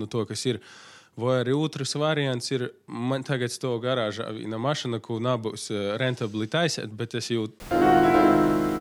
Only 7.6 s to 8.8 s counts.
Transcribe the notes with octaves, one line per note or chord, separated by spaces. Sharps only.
D#3 G#3 C4 F4
F#4
F4
E4
D#3 G#3 C4 F4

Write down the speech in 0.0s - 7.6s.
to, kas ir. Vai arī otrs variants ir, man tagad stāv garāžā viena mašīna, ko nebūs rentabli taisīt, bet es jau